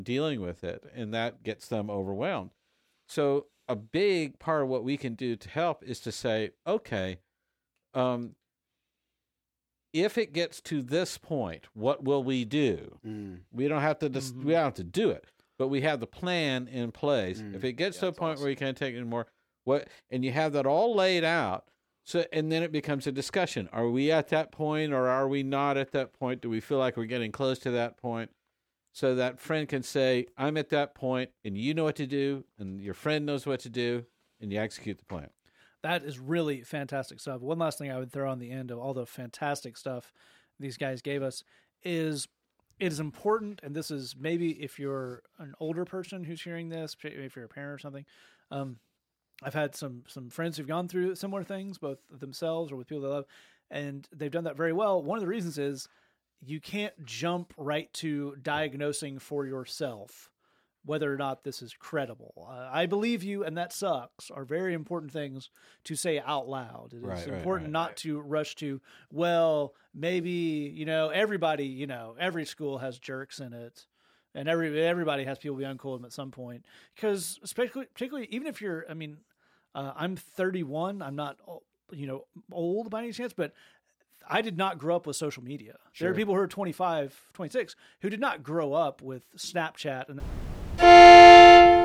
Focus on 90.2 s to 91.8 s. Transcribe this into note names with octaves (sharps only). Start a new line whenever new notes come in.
F4 A4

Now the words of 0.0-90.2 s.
dealing with it, and that gets them overwhelmed. So a big part of what we can do to help is to say, okay, um, if it gets to this point, what will we do? Mm. We don't have to dis- we don't have to do it, but we have the plan in place. If it gets to a point where you can't take it anymore, what and you have that all laid out, So, and then it becomes a discussion. Are we at that point or are we not at that point? Do we feel like we're getting close to that point? So that friend can say, I'm at that point and you know what to do, and your friend knows what to do, and you execute the plan. That is really fantastic stuff. One last thing I would throw on the end of all the fantastic stuff these guys gave us is it is important, and this is maybe if you're an older person who's hearing this, if you're a parent or something. Um, I've had some some friends who've gone through similar things, both themselves or with people they love, and they've done that very well. One of the reasons is you can't jump right to diagnosing for yourself whether or not this is credible. Uh, I believe you, and that sucks, are very important things to say out loud. It is Right, right, important right. not to rush to, well, maybe, you know, everybody, you know, every school has jerks in it. And every everybody has people be uncool them at some point. Because, especially, particularly, even if you're, I mean, uh, I'm 31. I'm not, you know, old by any chance, but I did not grow up with social media. There are people who are 25, 26 who did not grow up with Snapchat and